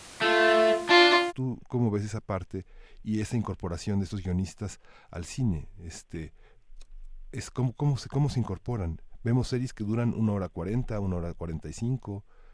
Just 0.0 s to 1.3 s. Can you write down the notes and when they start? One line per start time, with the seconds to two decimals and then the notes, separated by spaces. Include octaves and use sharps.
0.21 A3 F4
0.89 D4 F4